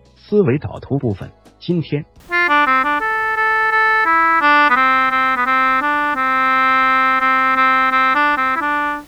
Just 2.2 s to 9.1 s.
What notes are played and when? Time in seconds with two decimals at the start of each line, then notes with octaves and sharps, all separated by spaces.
2.31 F4
2.49 D4
2.67 C4
2.84 D4
3.01 A4
3.37 A4
3.71 A4
4.06 E4
4.41 D4
4.70 B3
4.76 C4
5.11 C4
5.37 B3
5.46 C4
5.82 D4
6.16 C4
7.21 C4
7.56 C4
7.92 C4
8.15 D4
8.37 C4
8.56 E4
8.61 D4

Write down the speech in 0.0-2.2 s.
思维导图部分。今天